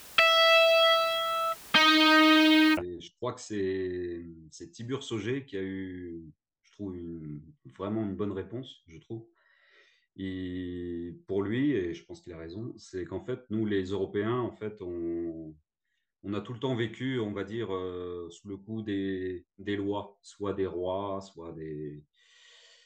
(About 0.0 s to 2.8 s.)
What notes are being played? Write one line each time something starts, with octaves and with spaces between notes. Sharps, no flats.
E5
D#4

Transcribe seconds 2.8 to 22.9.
je crois que c'est Tibur Sogé qui a eu, je trouve, vraiment une bonne réponse, je trouve. Et pour lui, et je pense qu'il a raison, c'est qu'en fait, nous, les Européens, en fait, on, a tout le temps vécu, on va dire, euh, sous le coup des, lois, soit des rois, soit des